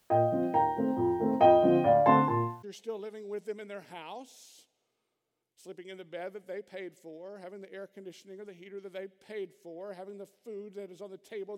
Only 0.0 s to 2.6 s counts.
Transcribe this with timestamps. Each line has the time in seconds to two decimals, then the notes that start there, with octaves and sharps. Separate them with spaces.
0.10 A#2 D#5 G5
0.32 F3 C4
0.54 D#2 G5 A#5
0.76 D#3 A3 C4
0.97 F2
1.19 D#3 A3 C4
1.41 F2 D#5 G5
1.62 D3 F3 C4
1.84 D2 D5 F5
2.06 D3 A3 C4 A5 C6
2.28 A#2 A5 C6